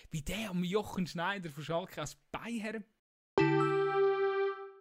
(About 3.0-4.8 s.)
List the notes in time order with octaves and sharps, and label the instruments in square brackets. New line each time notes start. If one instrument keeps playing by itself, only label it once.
[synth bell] D3 E4 A5 [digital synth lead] G4
[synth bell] E6